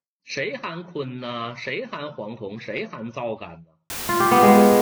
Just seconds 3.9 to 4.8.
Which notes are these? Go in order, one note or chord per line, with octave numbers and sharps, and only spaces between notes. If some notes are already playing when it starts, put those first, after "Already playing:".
F4
G4
B3
G#3